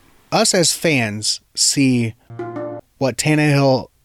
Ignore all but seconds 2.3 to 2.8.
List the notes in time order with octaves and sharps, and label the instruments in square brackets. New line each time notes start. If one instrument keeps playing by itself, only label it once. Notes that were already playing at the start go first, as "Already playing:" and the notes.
Already playing: [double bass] A#2
[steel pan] F4
D4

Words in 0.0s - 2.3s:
us as fans see